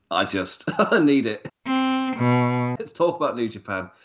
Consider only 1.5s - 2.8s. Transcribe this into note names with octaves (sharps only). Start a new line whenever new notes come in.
C4
B2